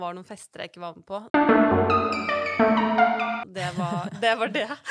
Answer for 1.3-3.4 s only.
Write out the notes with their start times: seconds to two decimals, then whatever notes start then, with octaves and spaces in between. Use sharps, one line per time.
1.34 D4
1.49 A3
1.71 F#2
1.90 D#6
2.12 D7
2.29 D5
2.46 C#7
2.59 A3
2.77 A#5
2.98 F5
3.20 D6